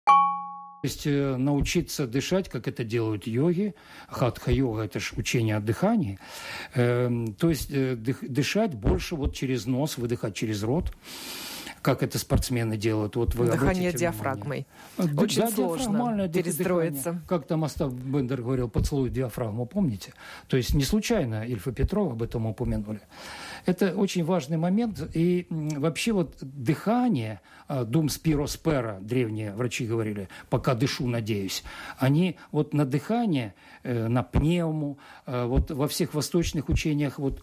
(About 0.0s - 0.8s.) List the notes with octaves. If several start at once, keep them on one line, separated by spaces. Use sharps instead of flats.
G#5 C#6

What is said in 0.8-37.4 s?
есть э, научиться дышать, как это делают йоги. Хатха-йога– это же учение о дыхании. Э, то есть э, дышать больше вот через нос, выдыхать через рот как это спортсмены делают. Вот вы Дыхание диафрагмой. Внимание. Очень да, сложно перестроиться. Дыхание. Как там Остап Бендер говорил, поцелуй диафрагму, помните? То есть не случайно Ильфа Петрова об этом упомянули. Это очень важный момент. И вообще вот дыхание, а, дум спироспера, древние врачи говорили, пока дышу, надеюсь, они вот на дыхание, э, на пневму, э, вот во всех восточных учениях, вот